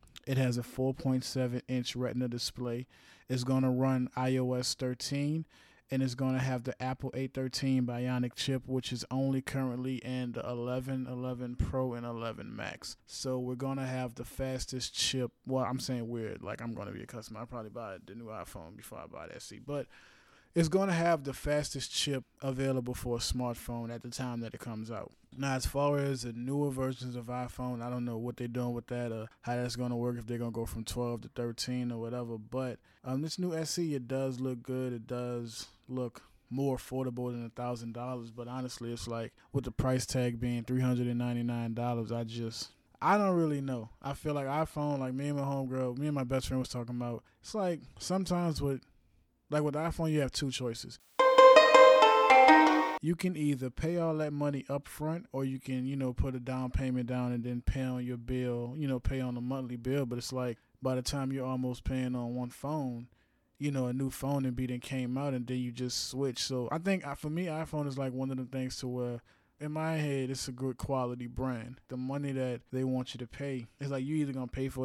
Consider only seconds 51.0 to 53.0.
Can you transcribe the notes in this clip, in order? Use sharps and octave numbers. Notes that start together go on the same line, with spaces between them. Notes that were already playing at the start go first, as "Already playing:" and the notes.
C5
C5
D#5
C5
A4
C4
D#4
F#4